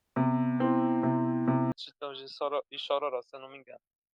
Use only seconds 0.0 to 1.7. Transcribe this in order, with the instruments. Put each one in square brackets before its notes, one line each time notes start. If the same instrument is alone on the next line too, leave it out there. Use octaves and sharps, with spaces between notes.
[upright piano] C3 [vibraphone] B3
[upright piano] C4 [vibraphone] E4
[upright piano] C3
C3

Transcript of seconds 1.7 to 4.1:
de Titãs de e Chororó, se eu não me engano.